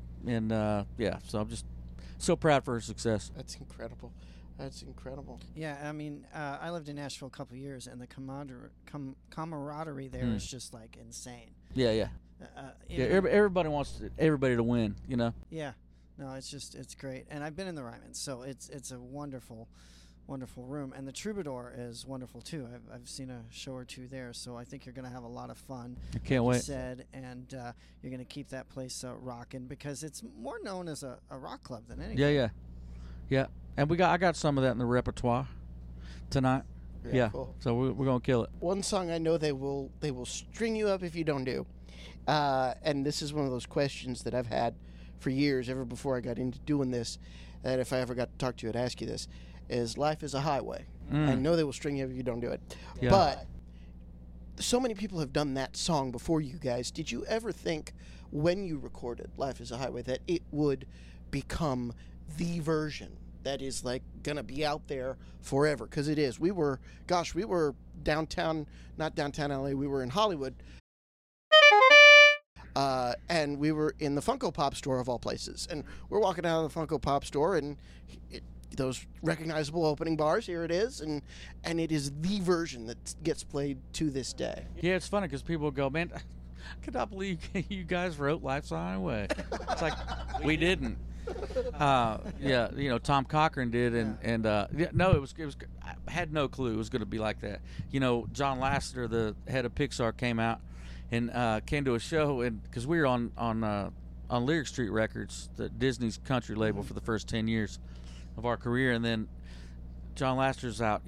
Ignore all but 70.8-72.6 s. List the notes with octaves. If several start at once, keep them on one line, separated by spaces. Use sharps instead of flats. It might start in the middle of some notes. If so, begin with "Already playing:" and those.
D#5
D5
G#4
C5
D5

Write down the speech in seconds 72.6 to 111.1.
Uh, and we were in the Funko Pop store of all places. And we're walking out of the Funko Pop store, and it, those recognizable opening bars, here it is. And, and it is the version that gets played to this day. Yeah, it's funny because people go, man, I could not believe you guys wrote Life's a Highway. It's like we didn't. Uh, yeah, you know, Tom Cochrane did, and and uh, yeah, no, it was it was. I had no clue it was going to be like that. You know, John Lasseter, the head of Pixar, came out and uh, came to a show, and because we were on on uh, on Lyric Street Records, the Disney's country label, for the first ten years of our career, and then John Lasseter's out.